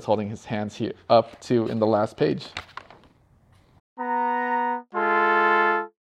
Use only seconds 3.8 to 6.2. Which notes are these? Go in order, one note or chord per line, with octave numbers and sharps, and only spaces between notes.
B3 A#5
G#3 F4 A4